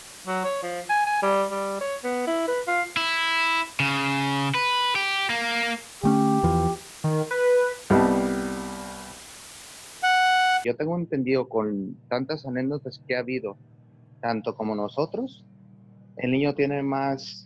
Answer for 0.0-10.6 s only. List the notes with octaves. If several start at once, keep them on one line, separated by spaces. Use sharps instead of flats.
F#3
C#5
F3
G#5
G#5
G3
G3
C#5
B3
E4
B4
F4
E4
C#3
B4
G4
A#3
D3 A3 C#4 G4
E2 E3 F3
D#3
B4
C2 G3 B3 D#5 A5
F#5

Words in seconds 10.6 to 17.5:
yo tengo entendido con tantas anécdotas que ha habido, tanto como nosotros, el niño tiene más